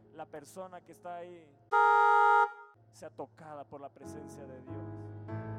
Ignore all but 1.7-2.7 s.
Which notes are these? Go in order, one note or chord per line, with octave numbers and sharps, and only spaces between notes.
G#4 A#4